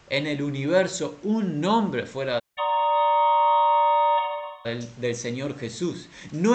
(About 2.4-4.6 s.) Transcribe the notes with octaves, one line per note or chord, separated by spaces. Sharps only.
D5 F#5 A#5 C6 C#6 D#6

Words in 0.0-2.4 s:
en el universo un nombre fuera